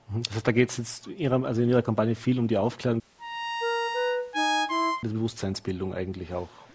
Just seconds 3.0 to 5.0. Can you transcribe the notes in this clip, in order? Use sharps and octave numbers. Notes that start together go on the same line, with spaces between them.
A#5
A#4
B4
D#4 G#5
E4 C6